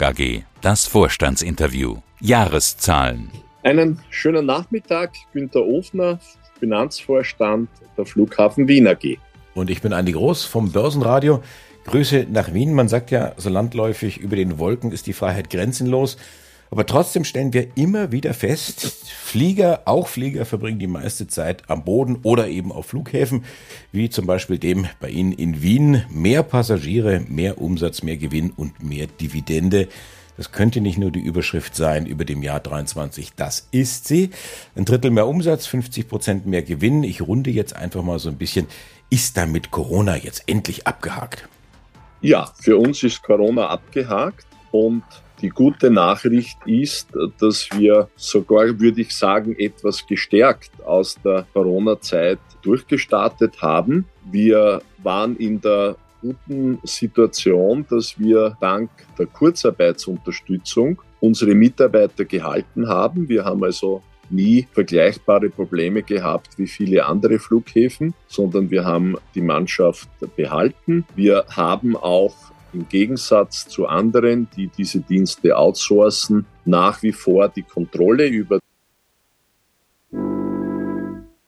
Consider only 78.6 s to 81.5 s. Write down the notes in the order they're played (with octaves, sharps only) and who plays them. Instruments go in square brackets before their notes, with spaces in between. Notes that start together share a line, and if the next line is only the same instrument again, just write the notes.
[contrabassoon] G1 [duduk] E4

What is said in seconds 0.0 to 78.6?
AG, das Vorstandsinterview. Jahreszahlen. Einen schönen Nachmittag, Günter Ofner, Finanzvorstand der Flughafen Wien AG. Und ich bin Andi Groß vom Börsenradio. Grüße nach Wien. Man sagt ja so landläufig, über den Wolken ist die Freiheit grenzenlos. Aber trotzdem stellen wir immer wieder fest, Flieger, auch Flieger verbringen die meiste Zeit am Boden oder eben auf Flughäfen, wie zum Beispiel dem bei Ihnen in Wien. Mehr Passagiere, mehr Umsatz, mehr Gewinn und mehr Dividende. Das könnte nicht nur die Überschrift sein über dem Jahr 23, das ist sie. Ein Drittel mehr Umsatz, 50 Prozent mehr Gewinn. Ich runde jetzt einfach mal so ein bisschen. Ist damit Corona jetzt endlich abgehakt? Ja, für uns ist Corona abgehakt und die gute Nachricht ist, dass wir sogar, würde ich sagen, etwas gestärkt aus der Corona-Zeit durchgestartet haben. Wir waren in der guten Situation, dass wir dank der Kurzarbeitsunterstützung unsere Mitarbeiter gehalten haben. Wir haben also nie vergleichbare Probleme gehabt wie viele andere Flughäfen, sondern wir haben die Mannschaft behalten. Wir haben auch im Gegensatz zu anderen, die diese Dienste outsourcen, nach wie vor die Kontrolle über